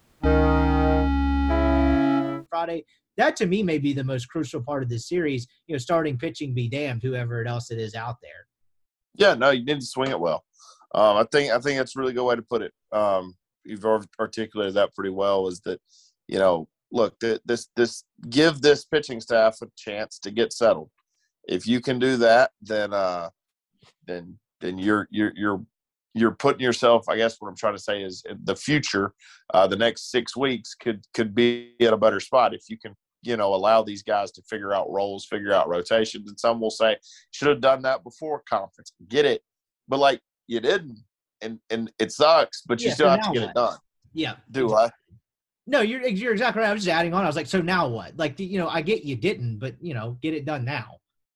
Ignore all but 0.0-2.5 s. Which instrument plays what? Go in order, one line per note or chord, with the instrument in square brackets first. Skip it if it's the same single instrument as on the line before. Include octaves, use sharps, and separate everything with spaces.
[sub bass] C#2 [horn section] D#3 [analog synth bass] C#4
[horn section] C#3 E4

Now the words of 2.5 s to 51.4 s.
Friday? that to me may be the most crucial part of this series. You know, starting pitching be damned, whoever else it is out there. Yeah, no, you need to swing it well. Um, I think I think that's a really good way to put it. Um, you've articulated that pretty well. Is that you know, look, th- this this give this pitching staff a chance to get settled. If you can do that, then uh, then then you're you're you're you're putting yourself. I guess what I'm trying to say is the future, uh, the next six weeks could could be at a better spot if you can you know allow these guys to figure out roles, figure out rotations, and some will say should have done that before conference. Get it, but like you didn't, and and it sucks, but you Yeah, still so have to get what? it done. Yeah. Do I? No, you're you're exactly right. I was just adding on. I was like, so now what? Like, you know, I get you didn't, but you know, get it done now.